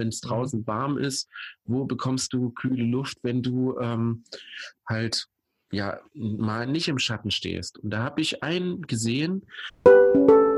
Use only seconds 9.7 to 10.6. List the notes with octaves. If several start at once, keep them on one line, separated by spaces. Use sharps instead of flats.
G4 B4
C#4
A4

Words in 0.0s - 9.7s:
Wenn es mhm. draußen warm ist, wo bekommst du kühle Luft, wenn du ähm, halt ja mal nicht im Schatten stehst. Und da habe ich einen gesehen,